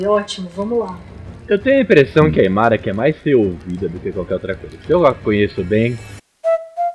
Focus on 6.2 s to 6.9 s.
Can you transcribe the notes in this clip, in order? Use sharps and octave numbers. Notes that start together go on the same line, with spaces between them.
E5
F5